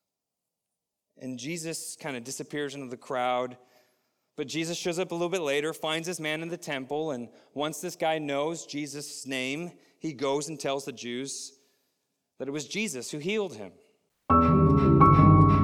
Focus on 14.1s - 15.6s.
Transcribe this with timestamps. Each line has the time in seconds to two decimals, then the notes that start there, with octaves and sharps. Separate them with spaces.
14.30 E2 C#6 E6
14.48 D#3 G3
14.65 C#2
14.83 C#3 E3 G3
15.00 G1 C#6 E6
15.18 G2 D#3
15.37 C#2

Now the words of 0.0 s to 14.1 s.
And Jesus kind of disappears into the crowd. But Jesus shows up a little bit later, finds this man in the temple, and once this guy knows Jesus' name, he goes and tells the Jews that it was Jesus who healed him.